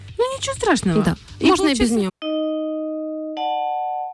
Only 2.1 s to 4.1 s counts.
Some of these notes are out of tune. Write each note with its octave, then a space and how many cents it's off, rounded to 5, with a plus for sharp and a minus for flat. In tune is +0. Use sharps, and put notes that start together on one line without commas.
D#4 +0 D#5 +0
D5 +40 F#5 +0 A5 +0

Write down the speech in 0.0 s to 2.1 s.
Ну, ничего страшного. Да. И Можно и без нее.